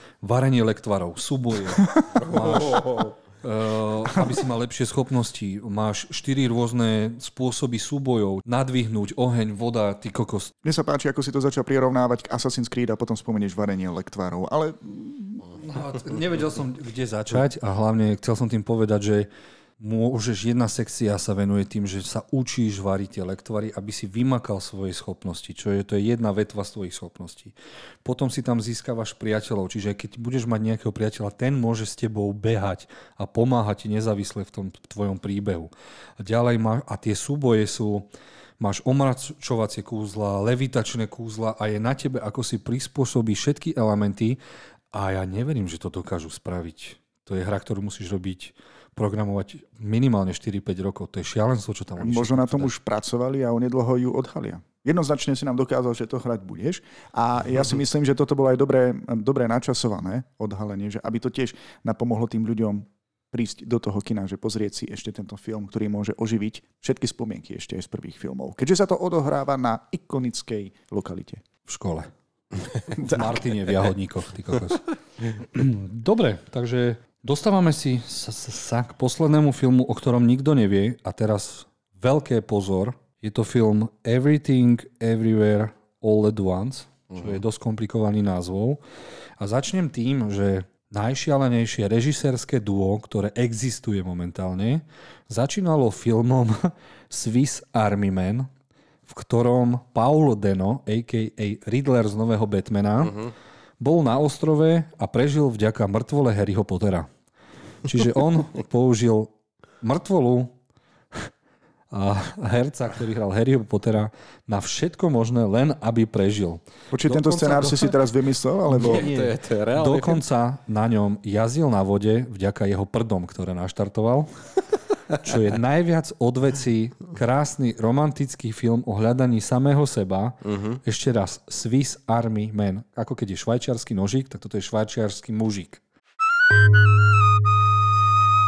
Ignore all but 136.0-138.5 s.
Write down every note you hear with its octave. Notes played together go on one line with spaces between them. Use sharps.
E6
F6
F#6
G#2 G6
F#6
E6
F6
E6
D#6
D#6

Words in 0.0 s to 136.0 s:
varenie lektvarov, súboje. máš, uh, aby si mal lepšie schopnosti. Máš štyri rôzne spôsoby súbojov. Nadvihnúť, oheň, voda, ty kokos. Mne sa páči, ako si to začal prirovnávať k Assassin's Creed a potom spomenieš varenie lektvarov. Ale... No, nevedel som, kde začať a hlavne chcel som tým povedať, že môžeš, jedna sekcia sa venuje tým, že sa učíš variť tie lektvary, aby si vymakal svoje schopnosti, čo je, to je jedna vetva z tvojich schopností. Potom si tam získavaš priateľov, čiže keď budeš mať nejakého priateľa, ten môže s tebou behať a pomáhať nezávisle v tom tvojom príbehu. A ďalej má, a tie súboje sú, máš omračovacie kúzla, levitačné kúzla a je na tebe, ako si prispôsobí všetky elementy a ja neverím, že to dokážu spraviť. To je hra, ktorú musíš robiť programovať minimálne 4-5 rokov. To je šialenstvo, čo tam oni Možno na tom už pracovali a onedlho ju odhalia. Jednoznačne si nám dokázal, že to hrať budeš. A ja si myslím, že toto bolo aj dobré, dobré načasované odhalenie, že aby to tiež napomohlo tým ľuďom prísť do toho kina, že pozrieť si ešte tento film, ktorý môže oživiť všetky spomienky ešte aj z prvých filmov. Keďže sa to odohráva na ikonickej lokalite. V škole. v Martine, v Jahodníkoch, ty kokos. Dobre, takže Dostávame si sa, sa k poslednému filmu, o ktorom nikto nevie a teraz veľké pozor. Je to film Everything, Everywhere, All at Once, čo je dosť komplikovaný názvov. A začnem tým, že najšialenejšie režisérske duo, ktoré existuje momentálne, začínalo filmom Swiss Army Man, v ktorom Paul Deno, a.k.a. Riddler z nového Batmana, uh-huh bol na ostrove a prežil vďaka mŕtvole Harryho Pottera. Čiže on použil mŕtvolu a herca, ktorý hral Harryho Pottera na všetko možné, len aby prežil. Počuť, tento scenár do... si si teraz vymyslel? Alebo... Nie, nie. To je, to je reálne. Dokonca na ňom jazdil na vode vďaka jeho prdom, ktoré naštartoval. Čo je najviac od veci krásny romantický film o hľadaní samého seba. Uh-huh. Ešte raz, Swiss Army Man. Ako keď je švajčiarsky nožík, tak toto je švajčiarsky mužík.